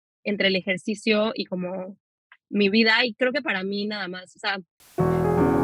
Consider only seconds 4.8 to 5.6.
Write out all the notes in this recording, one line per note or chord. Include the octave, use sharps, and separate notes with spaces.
E1 F#4
G#4
E2 C#3